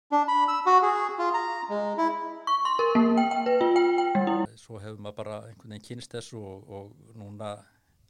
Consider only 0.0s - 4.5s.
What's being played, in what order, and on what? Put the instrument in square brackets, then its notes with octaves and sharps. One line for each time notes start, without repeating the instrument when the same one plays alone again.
[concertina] D4
B5
E6
F#4
G#4
F4
A#5
G#3
E4
[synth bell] C#6
C6
A#4
A#3
G5
G5
B4
F4
G5
G5
G3
E4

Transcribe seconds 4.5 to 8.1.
svo hefur maður bara einhvern veginn kynst þessu og núna